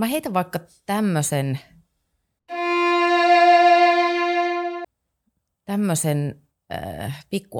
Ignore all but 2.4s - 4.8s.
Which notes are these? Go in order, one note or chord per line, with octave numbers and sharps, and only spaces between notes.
F4